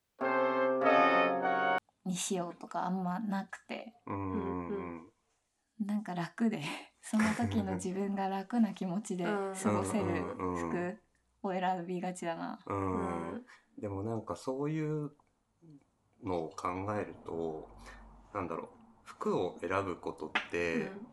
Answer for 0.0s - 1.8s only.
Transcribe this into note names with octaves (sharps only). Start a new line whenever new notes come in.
C3 C#4 A4 C5
C#3 C#4 A4 D#5 F#5
F3
F#3
D#4 A#4 C#5 F#5